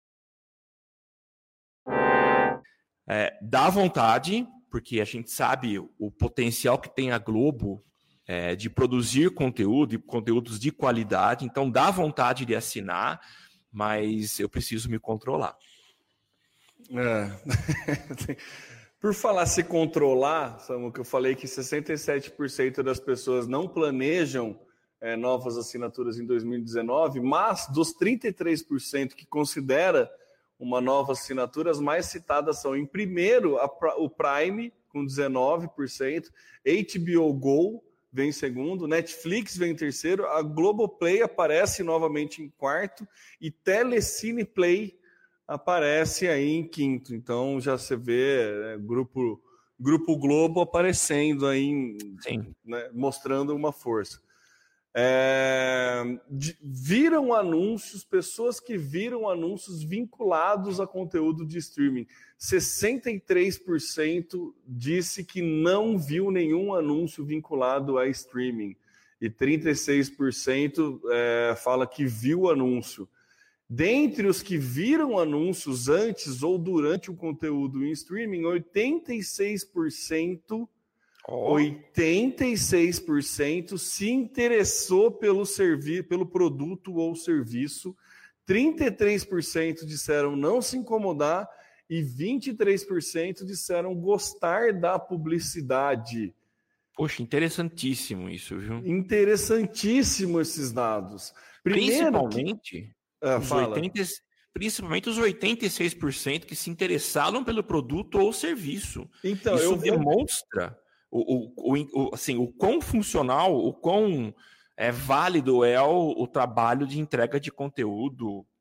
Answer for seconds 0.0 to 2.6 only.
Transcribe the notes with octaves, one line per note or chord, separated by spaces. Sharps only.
D2 C3 G#3 B3 C4 G4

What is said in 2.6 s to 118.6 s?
É, dá vontade, porque a gente sabe o potencial que tem a Globo é, de produzir conteúdo e conteúdos de qualidade, então dá vontade de assinar, mas eu preciso me controlar. É. Por falar se controlar, Samu, que eu falei que 67% das pessoas não planejam é, novas assinaturas em 2019, mas dos 33% que considera uma nova assinatura, as mais citadas são, em primeiro, a, o Prime, com 19%, HBO Go vem em segundo, Netflix vem em terceiro, a Globoplay aparece novamente em quarto e Telecine Play aparece aí em quinto. Então já se vê é, grupo grupo Globo aparecendo aí, né, mostrando uma força. É, de, viram anúncios, pessoas que viram anúncios vinculados a conteúdo de streaming. 63% disse que não viu nenhum anúncio vinculado a streaming. E 36% é, fala que viu anúncio. Dentre os que viram anúncios antes ou durante o conteúdo em streaming, 86%, oh. 86% se interessou pelo servir, pelo produto ou serviço, 33% disseram não se incomodar e 23% disseram gostar da publicidade. Poxa, interessantíssimo isso, viu? Interessantíssimo esses dados. Primeiro Principalmente. Ah, os 80, principalmente os 86% que se interessaram pelo produto ou serviço. Então, Isso eu demonstra o, o, o, assim, o quão funcional, o quão é, válido é o, o trabalho de entrega de conteúdo